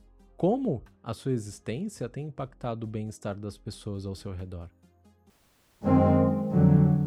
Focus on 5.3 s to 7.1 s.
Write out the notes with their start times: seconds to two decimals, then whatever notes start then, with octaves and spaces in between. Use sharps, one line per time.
5.81 F#2 D#3 G#3 C4
6.49 F2 D3 F#3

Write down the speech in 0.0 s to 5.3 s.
Como a sua existência tem impactado o bem-estar das pessoas ao seu redor?